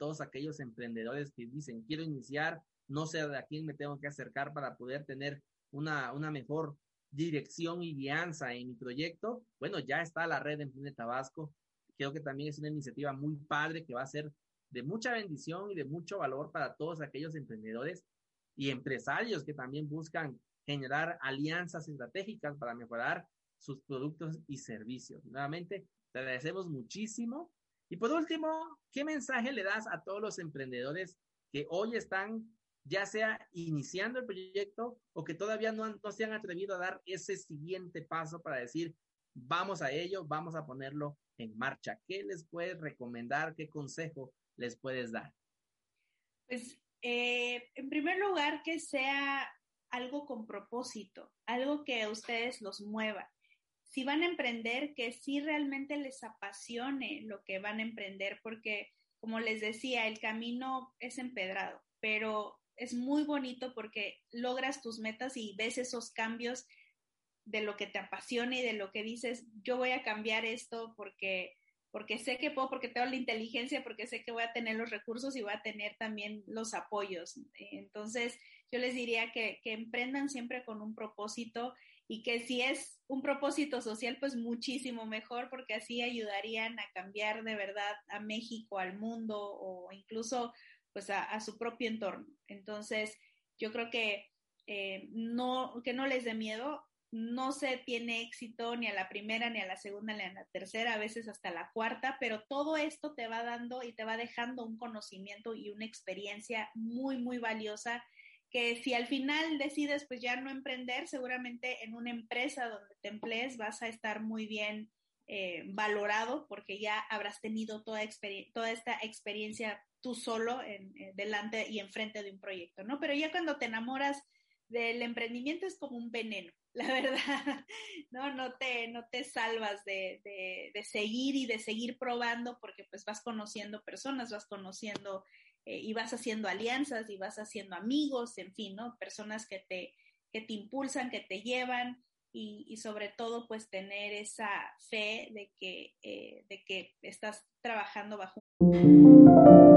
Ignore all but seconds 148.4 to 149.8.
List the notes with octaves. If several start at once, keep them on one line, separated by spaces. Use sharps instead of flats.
F3
D3
C4
D3 F5
E5
F3 D5 F5